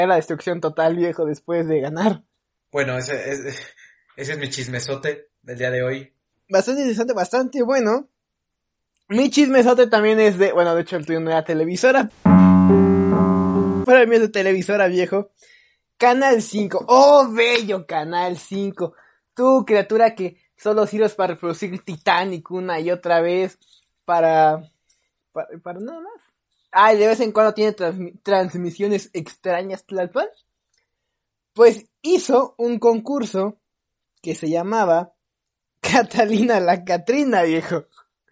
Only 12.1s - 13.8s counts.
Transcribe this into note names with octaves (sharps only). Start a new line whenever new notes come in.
F#2
G3
F#2
G3